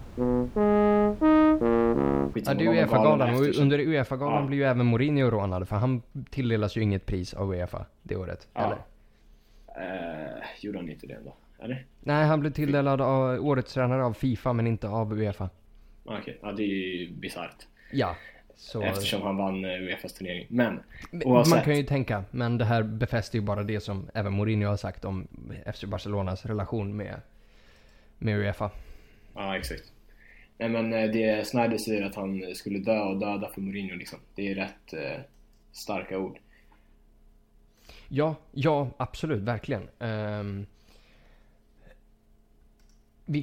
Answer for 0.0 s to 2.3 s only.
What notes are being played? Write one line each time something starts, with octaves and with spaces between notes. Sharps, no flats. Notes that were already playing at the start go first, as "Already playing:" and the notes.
B2
G#3
D#4
A#2
C#2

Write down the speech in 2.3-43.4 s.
ja, det är Uefa-galan och under Uefa-galan ja. blir ju även Mourinho rånad för han tilldelas ju inget pris av Uefa det året. Ja. Eller? Eh, gjorde han inte det ändå? Eller? Nej, han blev tilldelad av årets tränare av Fifa men inte av Uefa. Okej, okay. ja det är ju bisarrt. Ja, så... Eftersom han vann eh, Uefas turnering. Men oavsett. Man kan ju tänka, men det här befäster ju bara det som även Mourinho har sagt om FC Barcelonas relation med, med Uefa. Ja, exakt. Nej men eh, det Snyder säger att han skulle dö och döda för Mourinho liksom. Det är rätt eh, starka ord. Ja, ja absolut, verkligen. Um, vi